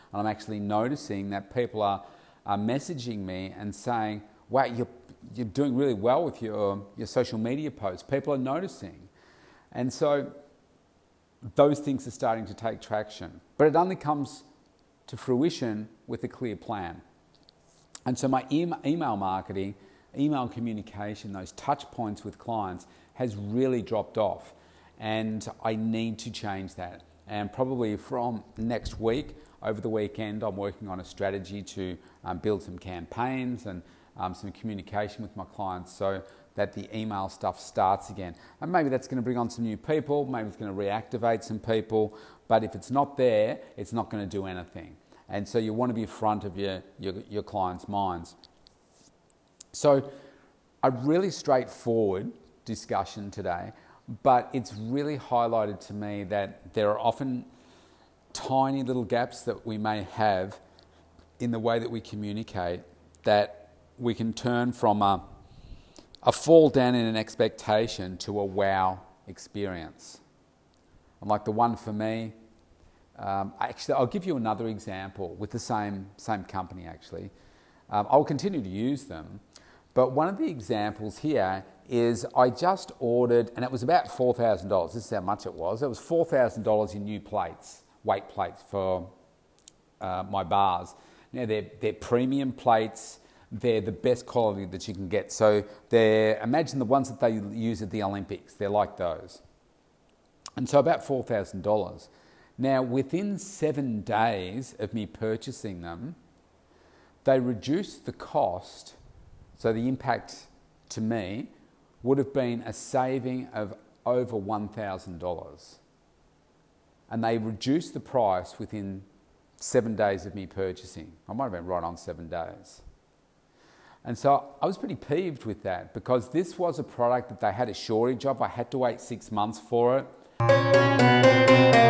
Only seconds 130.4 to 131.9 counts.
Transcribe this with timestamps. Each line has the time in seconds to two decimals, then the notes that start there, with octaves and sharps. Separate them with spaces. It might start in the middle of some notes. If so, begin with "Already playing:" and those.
Already playing: A#2
130.49 C#4
130.74 B2 C#4
130.86 A#2
130.99 B2 B3
131.23 A#2 C4
131.48 B2 C4
131.73 A#3